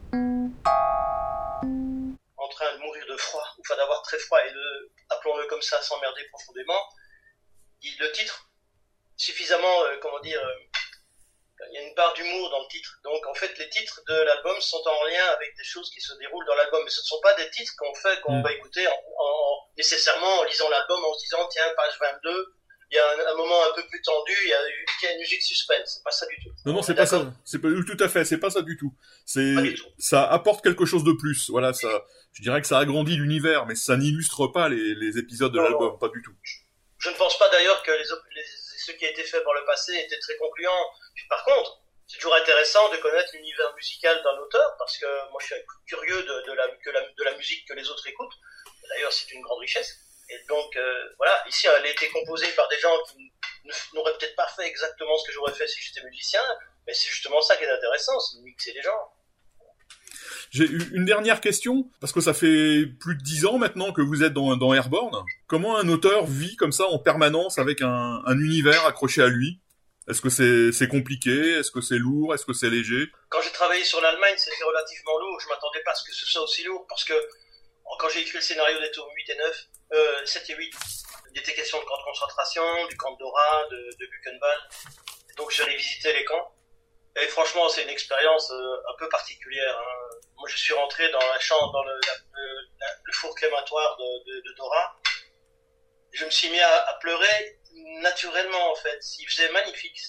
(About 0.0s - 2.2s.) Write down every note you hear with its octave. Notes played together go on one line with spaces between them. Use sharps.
B3
E5 F5 G5 G#5 C#6 D#6
C4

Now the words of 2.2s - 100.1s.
en train de mourir de froid, ou enfin d'avoir très froid et de, appelons-le comme ça, s'emmerder profondément, il, le titre, suffisamment, euh, comment dire, euh, il y a une part d'humour dans le titre. Donc en fait, les titres de l'album sont en lien avec des choses qui se déroulent dans l'album, mais ce ne sont pas des titres qu'on fait, qu'on mm. va écouter en, nécessairement en lisant l'album, en se disant, tiens, page 22, il y a un, moment un peu plus tendu, il y a, une musique suspense. C'est pas ça du tout. Non, non, c'est pas ça. C'est pas tout à fait. C'est pas ça du tout. C'est ça apporte quelque chose de plus. Voilà, ça. Je dirais que ça agrandit l'univers, mais ça n'illustre pas les, les, épisodes de l'album, pas du tout. Je ne pense pas d'ailleurs que les, ce qui a été fait par le passé était très concluant. Par contre, c'est toujours intéressant de connaître l'univers musical d'un auteur, parce que moi je suis curieux de, de, la, de la musique que les autres écoutent. D'ailleurs, c'est une grande richesse. Et donc, euh, voilà, ici, elle a été composée par des gens qui n'auraient peut-être pas fait exactement ce que j'aurais fait si j'étais musicien, mais c'est justement ça qui est intéressant, c'est de mixer les gens. J'ai une dernière question, parce que ça fait plus de dix ans maintenant que vous êtes dans, dans Airborne. Comment un auteur vit comme ça en permanence avec un, un univers accroché à lui? Est-ce que c'est c'est compliqué? Est-ce que c'est lourd? Est-ce que c'est léger? Quand j'ai travaillé sur l'Allemagne, c'était relativement lourd. Je m'attendais pas à ce que ce soit aussi lourd, parce que quand j'ai écrit le scénario des tours 8 et 9, euh, 7 et 8. Il était question de camp de concentration, du camp de Dora, de, de Buchenwald. Donc j'allais visiter les camps. Et franchement, c'est une expérience euh, un peu particulière. Hein. Moi, je suis rentré dans la chambre, dans le, le, four crématoire de, de, Dora. Je me suis mis à, pleurer naturellement, en fait. Il faisait magnifique.